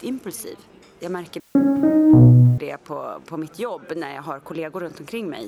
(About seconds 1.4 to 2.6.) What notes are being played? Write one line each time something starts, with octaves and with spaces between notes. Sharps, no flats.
C#4
D#4
B2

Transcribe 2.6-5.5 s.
det på, på mitt jobb när jag har kollegor runt omkring mig